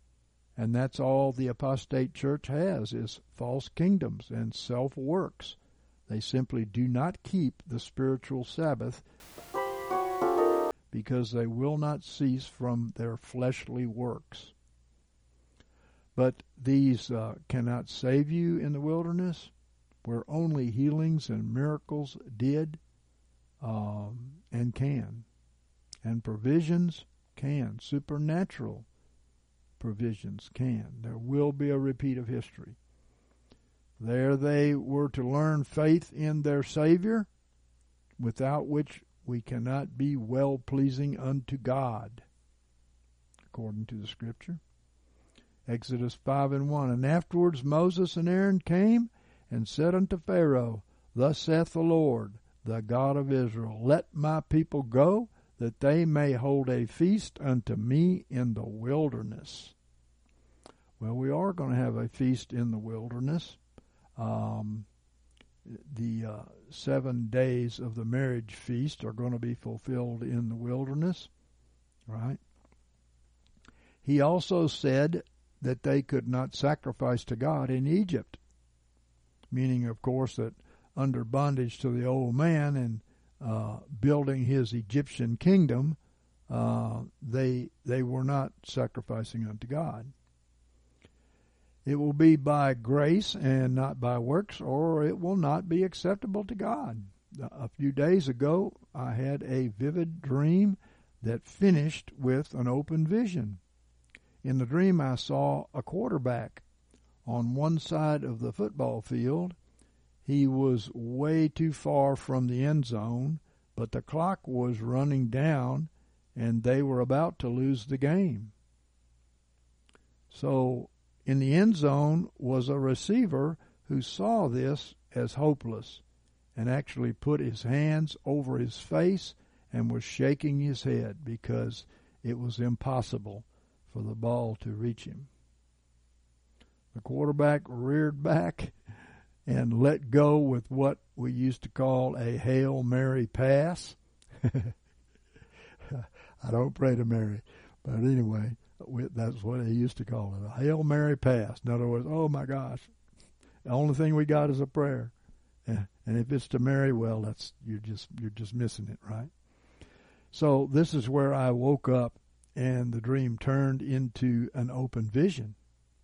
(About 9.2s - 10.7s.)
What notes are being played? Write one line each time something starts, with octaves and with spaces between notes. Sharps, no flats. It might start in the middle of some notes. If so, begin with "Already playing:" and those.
F5
G4 C5 B5
F#4 C#5 F#5
C#4 F4 G4 A4
D#4 A4 A#4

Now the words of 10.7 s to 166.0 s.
because they will not cease from their fleshly works. But these uh, cannot save you in the wilderness, where only healings and miracles did um, and can. And provisions can. Supernatural provisions can. There will be a repeat of history. There they were to learn faith in their Savior without which we cannot be well pleasing unto God, according to the Scripture. Exodus 5 and 1. And afterwards Moses and Aaron came and said unto Pharaoh, Thus saith the Lord, the God of Israel, Let my people go, that they may hold a feast unto me in the wilderness. Well, we are going to have a feast in the wilderness. Um, the uh, seven days of the marriage feast are going to be fulfilled in the wilderness, right? He also said that they could not sacrifice to God in Egypt, meaning, of course, that under bondage to the old man and uh, building his Egyptian kingdom, uh, they they were not sacrificing unto God. It will be by grace and not by works, or it will not be acceptable to God. A few days ago, I had a vivid dream that finished with an open vision. In the dream, I saw a quarterback on one side of the football field. He was way too far from the end zone, but the clock was running down and they were about to lose the game. So in the end zone was a receiver who saw this as hopeless and actually put his hands over his face and was shaking his head because it was impossible for the ball to reach him. The quarterback reared back and let go with what we used to call a Hail Mary pass. I don't pray to Mary, but anyway, that's what they used to call it, a Hail Mary pass. In other words, oh my gosh, the only thing we got is a prayer. And if it's to Mary, well, that's you're just you're just missing it, right? So this is where I woke up and the dream turned into an open vision.